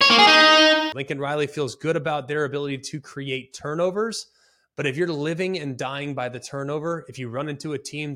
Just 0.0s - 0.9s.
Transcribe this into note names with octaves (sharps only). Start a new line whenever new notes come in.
C#5
A#3
G#4
D#4